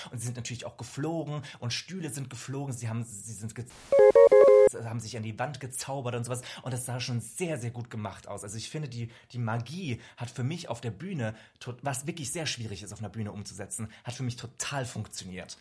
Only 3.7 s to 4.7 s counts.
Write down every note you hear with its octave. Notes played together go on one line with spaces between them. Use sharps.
C#5
G#4 C5
A#4 C#5
G#4 C5
C#5
G#4 C5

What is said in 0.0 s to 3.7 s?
Und sie sind natürlich auch geflogen und Stühle sind geflogen, sie haben, sie sind,